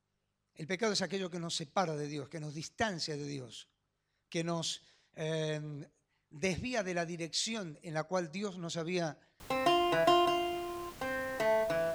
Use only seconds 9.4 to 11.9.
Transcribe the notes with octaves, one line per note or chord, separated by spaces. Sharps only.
C4
F4
E3
F4
F4
C4
A3
E3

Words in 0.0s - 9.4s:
El pecado es aquello que nos separa de Dios, que nos distancia de Dios, que nos eh, desvía de la dirección en la cual Dios nos había